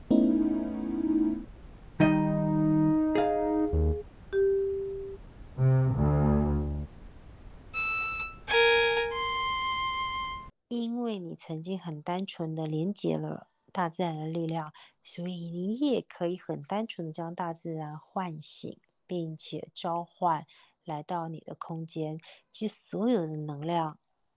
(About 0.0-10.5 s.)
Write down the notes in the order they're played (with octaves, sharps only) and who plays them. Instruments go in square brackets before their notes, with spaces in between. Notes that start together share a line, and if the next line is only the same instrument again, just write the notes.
[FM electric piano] A3 B3 C#4 D#4 E4
[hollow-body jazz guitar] D#3 G3 D#5 [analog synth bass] D#4
[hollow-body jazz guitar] G#4 F5
[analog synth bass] D#2
[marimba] G4
[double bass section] C3
D2
[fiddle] E6
A#4 G#5
C6